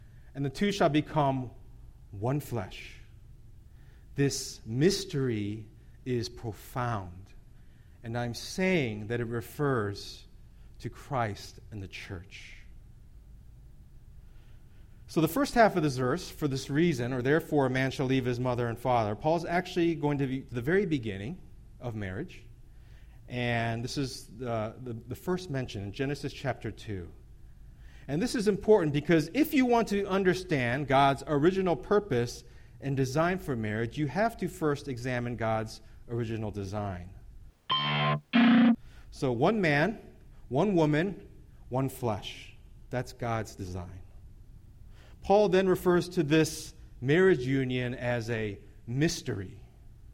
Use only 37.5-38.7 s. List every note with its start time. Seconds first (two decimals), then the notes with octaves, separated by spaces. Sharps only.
37.71 D2 C6
38.35 A#3 C4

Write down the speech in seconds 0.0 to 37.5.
and the two shall become one flesh. This mystery is profound, and I'm saying that it refers to Christ and the church. So, the first half of this verse, for this reason, or therefore a man shall leave his mother and father, Paul's actually going to be the very beginning of marriage. And this is the, the, the first mention in Genesis chapter 2. And this is important because if you want to understand God's original purpose and design for marriage, you have to first examine God's original design.